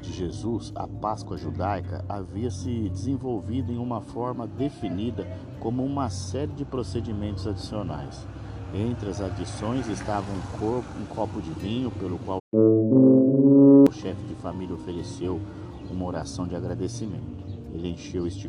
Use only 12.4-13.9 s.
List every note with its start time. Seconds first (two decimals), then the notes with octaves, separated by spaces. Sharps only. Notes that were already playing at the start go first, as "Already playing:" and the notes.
12.53 A2
12.91 C3
13.28 C#3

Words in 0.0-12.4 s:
de Jesus, a Páscoa judaica havia se desenvolvido em uma forma definida como uma série de procedimentos adicionais. Entre as adições estava um, corpo, um copo de vinho, pelo qual